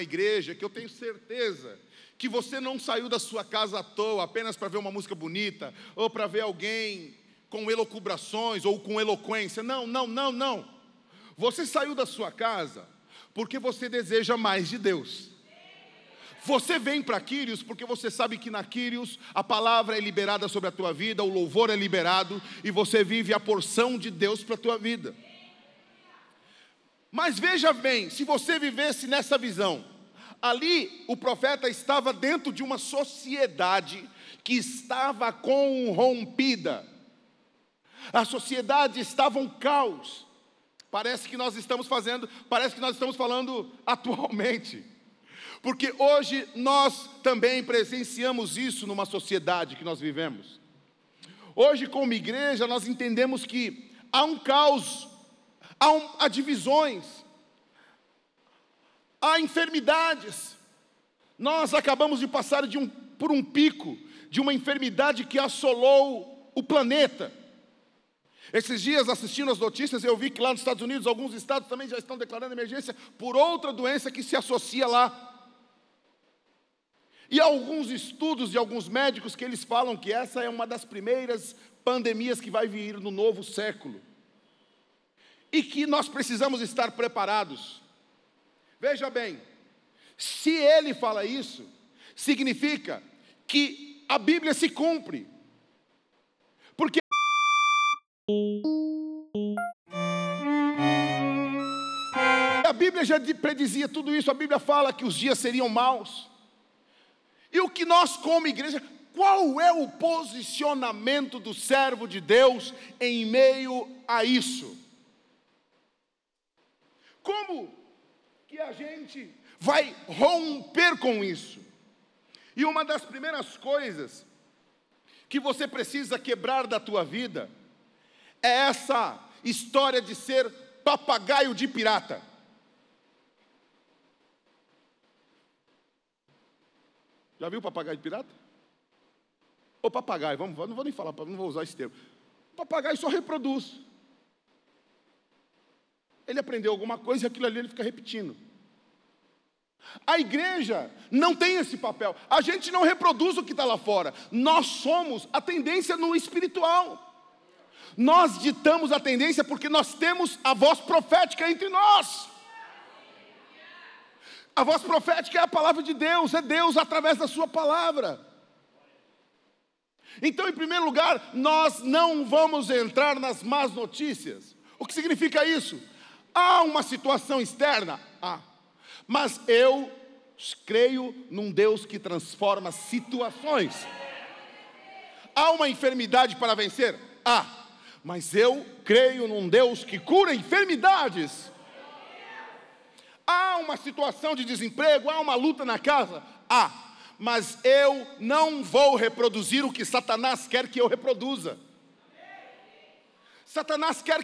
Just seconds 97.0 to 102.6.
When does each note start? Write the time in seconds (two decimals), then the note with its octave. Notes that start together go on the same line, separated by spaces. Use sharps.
97.12 D6
98.28 G#3
98.64 D#4
99.35 G#3
99.57 F5
99.89 F3 D5
100.42 D4
100.77 C#3 D4 D#5 F#5
101.16 C#4
101.61 E6
102.14 C4 B4 C5 F5 G5 G#5